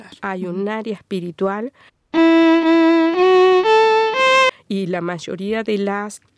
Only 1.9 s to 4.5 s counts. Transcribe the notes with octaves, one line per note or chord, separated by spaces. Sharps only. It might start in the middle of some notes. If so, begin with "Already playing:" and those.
E4
E4
F#4
A4
C5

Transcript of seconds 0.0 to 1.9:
Hay un área espiritual